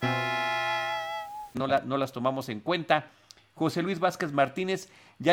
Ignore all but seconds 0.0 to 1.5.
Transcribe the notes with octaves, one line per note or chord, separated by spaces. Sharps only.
B2 C4 F4 E5 G#5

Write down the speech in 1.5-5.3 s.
no, no las tomamos en cuenta. José Luis Vázquez Martínez, ya